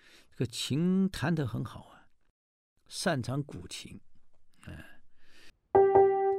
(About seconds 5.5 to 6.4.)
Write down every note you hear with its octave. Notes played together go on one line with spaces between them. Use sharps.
G4
G4